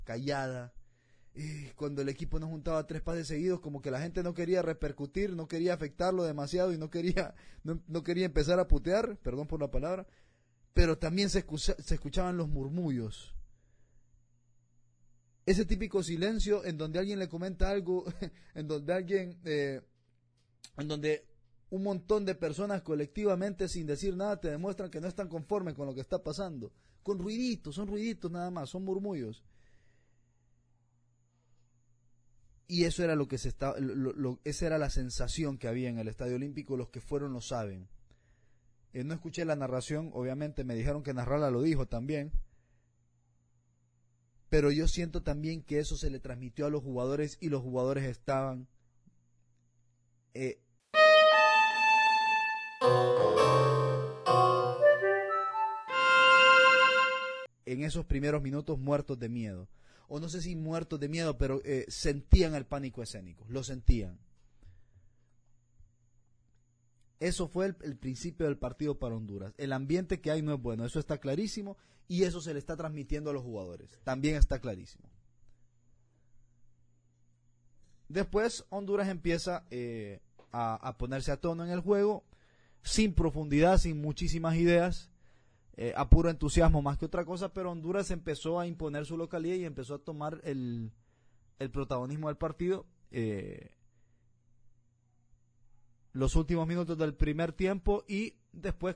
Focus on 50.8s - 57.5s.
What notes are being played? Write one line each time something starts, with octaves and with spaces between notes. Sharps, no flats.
D#5
A5
A5
B2 B3 C4
F2 G#2
C2 C4 D#4 A4 C#5 D6
B2 F3 F#4
D5
G4
E6
A5
C5 F6